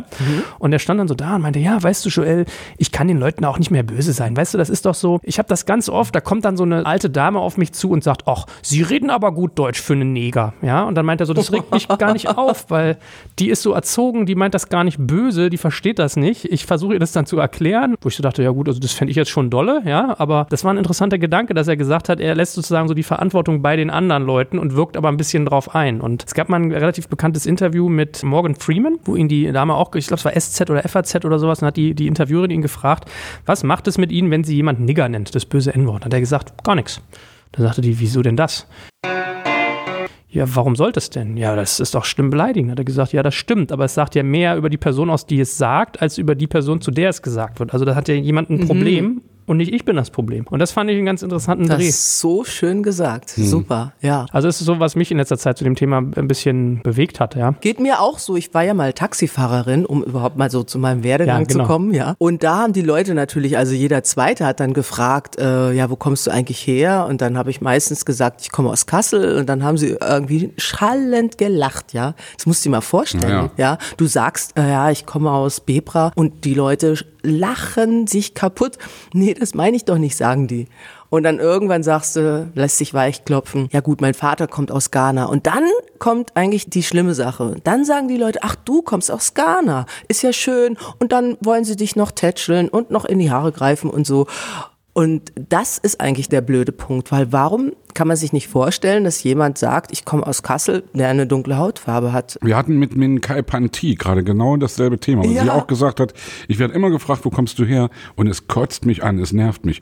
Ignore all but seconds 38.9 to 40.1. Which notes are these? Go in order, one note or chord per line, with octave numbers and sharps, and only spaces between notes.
F#3
A#3 D4 F4
F#3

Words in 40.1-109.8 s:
Ja, warum sollte es denn? Ja, das ist doch stimmbeleidigend. Hat er gesagt, ja, das stimmt, aber es sagt ja mehr über die Person aus, die es sagt, als über die Person, zu der es gesagt wird. Also da hat ja jemand ein mhm. Und nicht ich bin das Problem. Und das fand ich einen ganz interessanten das Dreh. Ist so schön gesagt. Hm. Super, ja. Also es ist so, was mich in letzter Zeit zu dem Thema ein bisschen bewegt hat, ja. Geht mir auch so. Ich war ja mal Taxifahrerin, um überhaupt mal so zu meinem Werdegang ja, genau. zu kommen, ja. Und da haben die Leute natürlich, also jeder Zweite hat dann gefragt, äh, ja, wo kommst du eigentlich her? Und dann habe ich meistens gesagt, ich komme aus Kassel. Und dann haben sie irgendwie schallend gelacht, ja. Das musst du dir mal vorstellen, ja. ja. Du sagst, äh, ja, ich komme aus Bebra und die Leute lachen sich kaputt. Nee, das meine ich doch nicht, sagen die. Und dann irgendwann sagst du, lässt sich weich klopfen. Ja gut, mein Vater kommt aus Ghana. Und dann kommt eigentlich die schlimme Sache. Dann sagen die Leute, ach du kommst aus Ghana. Ist ja schön. Und dann wollen sie dich noch tätscheln und noch in die Haare greifen und so. Und das ist eigentlich der blöde Punkt, weil warum kann man sich nicht vorstellen, dass jemand sagt, ich komme aus Kassel, der eine dunkle Hautfarbe hat. Wir hatten mit Min Kai Panti gerade genau dasselbe Thema, weil ja. sie auch gesagt hat, ich werde immer gefragt, wo kommst du her? Und es kotzt mich an, es nervt mich.